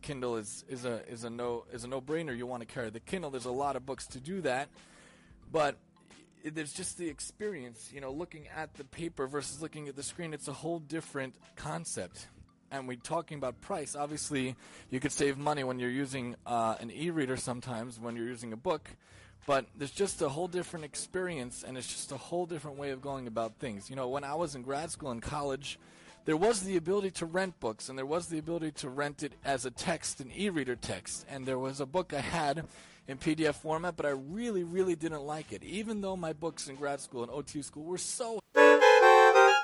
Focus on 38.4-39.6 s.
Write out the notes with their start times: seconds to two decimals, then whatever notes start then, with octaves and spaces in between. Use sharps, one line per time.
38.56 D4 A4 B4 C#5
38.81 A4 B4 C5 G#5 C6
39.01 F#4 A4 C5 G5
39.34 G4 A#4 C5 D#6
39.47 G#5 F6